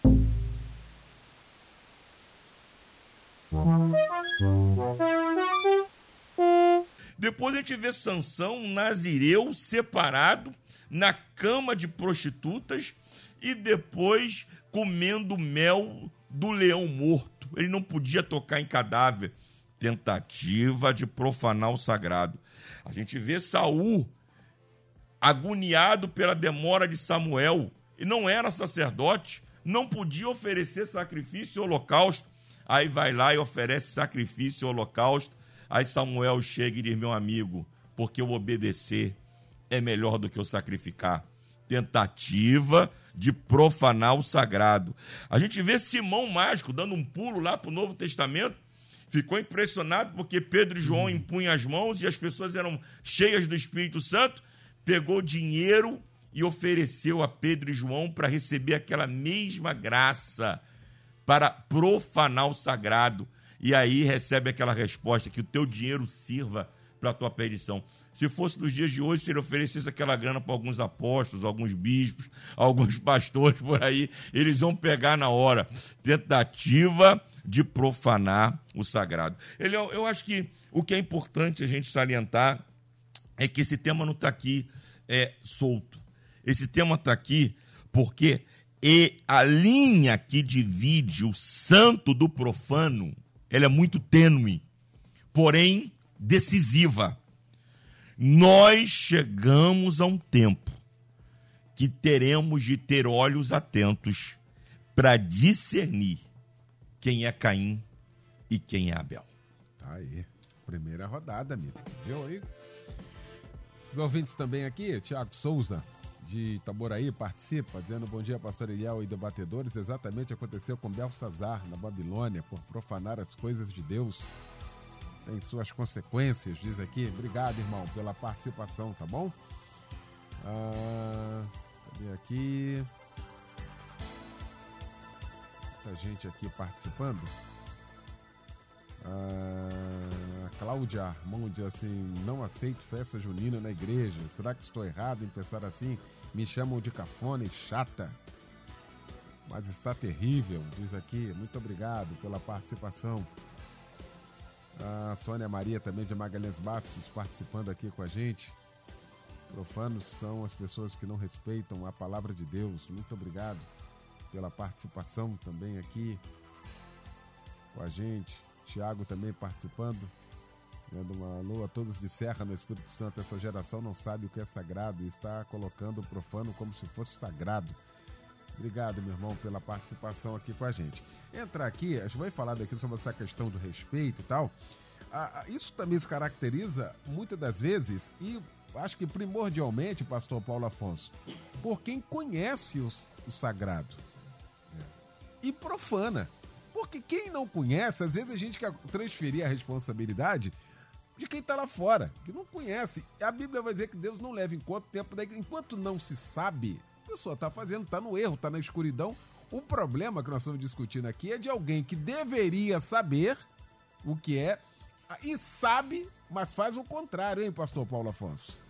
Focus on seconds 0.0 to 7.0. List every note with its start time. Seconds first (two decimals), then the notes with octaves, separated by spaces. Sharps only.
0.05 A1 C3
3.51 D#2
3.64 E3
3.93 D#5
4.09 F4
4.23 G#6
4.39 G2
4.76 B2
4.99 E4
5.36 F#4
5.51 D6
5.64 G4
6.39 F4